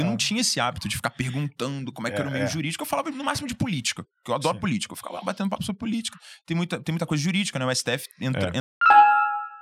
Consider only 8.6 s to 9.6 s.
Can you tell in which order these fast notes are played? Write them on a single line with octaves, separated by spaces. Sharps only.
F6 E6 G#5